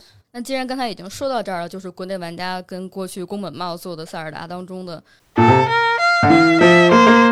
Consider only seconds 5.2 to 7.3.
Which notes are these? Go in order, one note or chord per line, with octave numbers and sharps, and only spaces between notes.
A#2 A4
C3
A#4
F5
D3
E3 F5
F3 E5
A#3 C5
A#3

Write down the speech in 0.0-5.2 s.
那既然刚才已经说到这儿了，就是国内玩家跟过去宫本茂做的塞尔达当中的